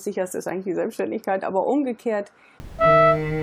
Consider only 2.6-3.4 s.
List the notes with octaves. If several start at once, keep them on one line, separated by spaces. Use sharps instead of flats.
D#3 E5